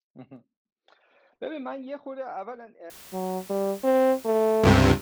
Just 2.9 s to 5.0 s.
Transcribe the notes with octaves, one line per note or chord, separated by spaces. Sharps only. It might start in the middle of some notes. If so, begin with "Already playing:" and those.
F#3
G3
C4
A3
C#2 G2 C3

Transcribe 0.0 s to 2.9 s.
ببین من یه خورده اولا